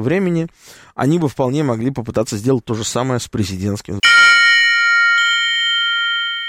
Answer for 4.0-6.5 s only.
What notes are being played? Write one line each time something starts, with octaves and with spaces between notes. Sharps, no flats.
F6 A#6 C#7 D7 F#7
G7